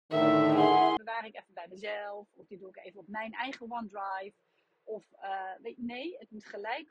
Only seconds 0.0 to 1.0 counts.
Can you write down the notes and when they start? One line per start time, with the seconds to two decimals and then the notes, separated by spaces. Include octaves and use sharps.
0.12 A2 D3 D#3 E5
0.57 E4 G#4 E5 F#5 C6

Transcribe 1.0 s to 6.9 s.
bewaar ik even bij mezelf, of dit doe ik even op mijn eigen OneDrive. Of uh, nee, het moet gelijk